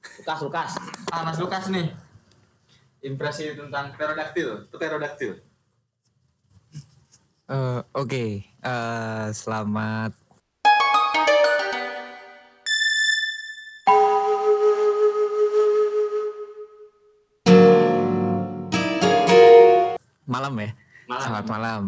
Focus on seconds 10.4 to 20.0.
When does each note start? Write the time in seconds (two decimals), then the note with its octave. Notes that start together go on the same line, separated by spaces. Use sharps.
10.65 G#5
10.80 C#6
10.94 D#6
11.14 D#4
11.27 D5
11.44 F#6
11.59 G4
11.73 B3
12.66 A6
13.87 G#4 G5 B5
17.46 G#2 D3 F3 F#3 A#3
18.72 D#4 E4 D5
19.01 D3 A#3 G#4 C#5 F5
19.27 F4 F#4 A#4 C#5 D#5 F5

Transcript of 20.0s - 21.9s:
malam ya. Malam. Selamat malam.